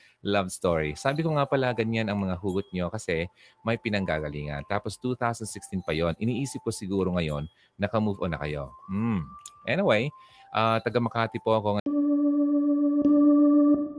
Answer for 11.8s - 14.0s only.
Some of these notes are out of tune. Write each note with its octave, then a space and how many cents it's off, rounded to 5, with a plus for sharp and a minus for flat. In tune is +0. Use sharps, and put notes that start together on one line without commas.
D4 -25
D4 -10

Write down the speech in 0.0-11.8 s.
love story. Sabi ko nga pala, ganyan ang mga hugot nyo kasi may pinanggagalingan. Tapos 2016 pa yon. Iniisip ko siguro ngayon, naka-move on na kayo. Hmm. Anyway, uh, taga Makati po ako